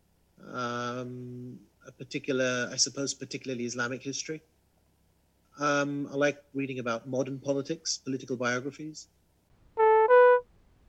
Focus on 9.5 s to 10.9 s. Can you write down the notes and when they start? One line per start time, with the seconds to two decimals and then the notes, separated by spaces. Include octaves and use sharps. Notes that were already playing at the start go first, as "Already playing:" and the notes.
9.78 A4
10.09 B4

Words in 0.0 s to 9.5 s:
um, a particular, I suppose, particularly Islamic history. Um, I like reading about modern politics, political biographies.